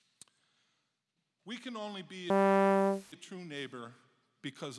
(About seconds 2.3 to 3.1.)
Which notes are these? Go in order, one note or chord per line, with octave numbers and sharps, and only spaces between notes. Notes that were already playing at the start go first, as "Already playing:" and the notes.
Already playing: G3